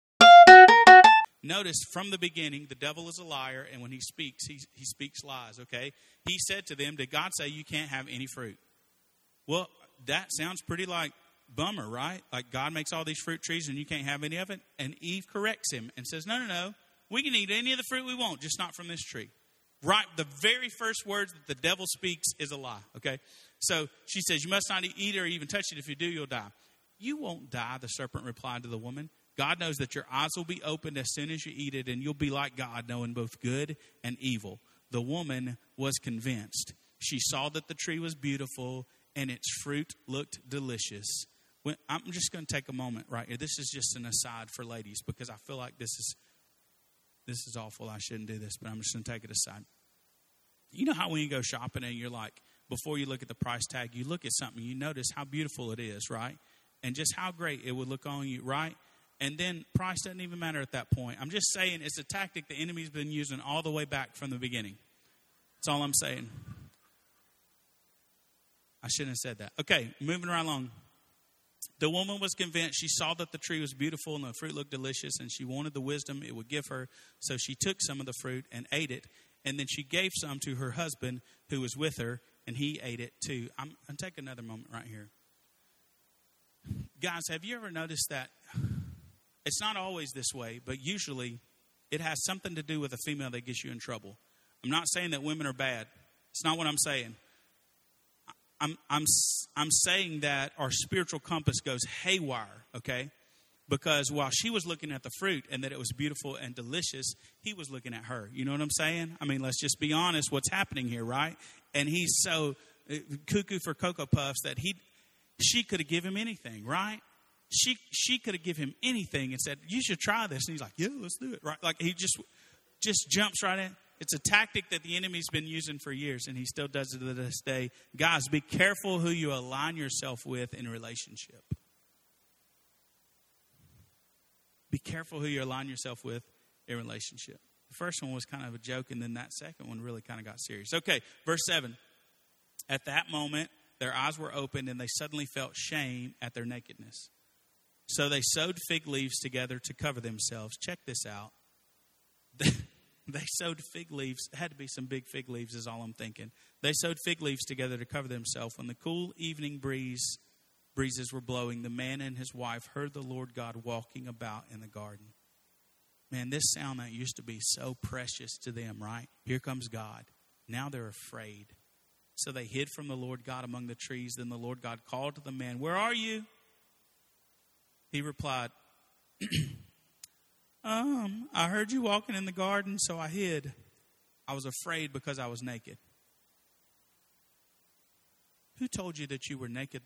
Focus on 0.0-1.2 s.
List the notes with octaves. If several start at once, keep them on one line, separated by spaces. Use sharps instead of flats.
F5
F#4
A#4
F#4
A5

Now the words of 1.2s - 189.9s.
Notice from the beginning, the devil is a liar, and when he speaks, he, he speaks lies, okay? He said to them, Did God say you can't have any fruit? Well, that sounds pretty like bummer, right? Like God makes all these fruit trees and you can't have any of it. And Eve corrects him and says, No, no, no. We can eat any of the fruit we want, just not from this tree. Right? The very first words that the devil speaks is a lie, okay? So she says, You must not eat or even touch it. If you do, you'll die. You won't die, the serpent replied to the woman. God knows that your eyes will be opened as soon as you eat it, and you'll be like God, knowing both good and evil. The woman was convinced. She saw that the tree was beautiful and its fruit looked delicious. When, I'm just going to take a moment right here. This is just an aside for ladies because I feel like this is this is awful. I shouldn't do this, but I'm just going to take it aside. You know how when you go shopping and you're like, before you look at the price tag, you look at something, you notice how beautiful it is, right? And just how great it would look on you, right? And then price doesn't even matter at that point. I'm just saying it's a tactic the enemy's been using all the way back from the beginning. That's all I'm saying. I shouldn't have said that. Okay, moving right along. The woman was convinced. She saw that the tree was beautiful and the fruit looked delicious, and she wanted the wisdom it would give her. So she took some of the fruit and ate it. And then she gave some to her husband who was with her, and he ate it too. I'm to take another moment right here. Guys, have you ever noticed that it's not always this way, but usually it has something to do with a female that gets you in trouble. I'm not saying that women are bad. It's not what I'm saying. I'm, I'm, I'm saying that our spiritual compass goes haywire, okay? Because while she was looking at the fruit and that it was beautiful and delicious, he was looking at her. You know what I'm saying? I mean, let's just be honest what's happening here, right? And he's so uh, cuckoo for Cocoa Puffs that he, she could have given him anything, right? She she could have given him anything and said, "You should try this," and he's like, "Yeah, let's do it." Right? Like he just just jumps right in. It's a tactic that the enemy's been using for years, and he still does it to this day. Guys, be careful who you align yourself with in relationship. Be careful who you align yourself with in relationship. The first one was kind of a joke, and then that second one really kind of got serious. Okay, verse 7. At that moment, their eyes were opened, and they suddenly felt shame at their nakedness. So they sewed fig leaves together to cover themselves. Check this out. they sewed fig leaves. It had to be some big fig leaves, is all I'm thinking. They sewed fig leaves together to cover themselves. When the cool evening breeze breezes were blowing, the man and his wife heard the Lord God walking about in the garden. Man, this sound that used to be so precious to them, right? Here comes God. Now they're afraid. So they hid from the Lord God among the trees. Then the Lord God called to the man, Where are you? He replied, Um, I heard you walking in the garden, so I hid. I was afraid because I was naked. Who told you that you were naked?